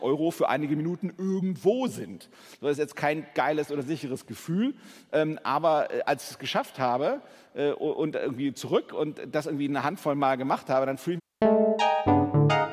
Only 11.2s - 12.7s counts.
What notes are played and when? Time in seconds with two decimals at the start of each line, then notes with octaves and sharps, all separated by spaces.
11.42 G#3 A3
11.79 D#5 G5 G#5 A#5
12.06 G2 C#3 B3 D4
12.34 A2 D3
12.49 G#4 D#5 F5 F#5 A#5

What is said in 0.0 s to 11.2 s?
Euro für einige Minuten irgendwo sind. Das ist jetzt kein geiles oder sicheres Gefühl, ähm, aber äh, als ich es geschafft habe äh, und irgendwie zurück und das irgendwie eine Handvoll Mal gemacht habe, dann fühle ich